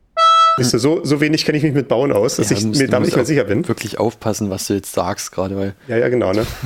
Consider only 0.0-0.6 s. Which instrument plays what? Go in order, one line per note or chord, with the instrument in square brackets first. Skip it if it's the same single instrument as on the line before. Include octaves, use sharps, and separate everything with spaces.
[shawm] E5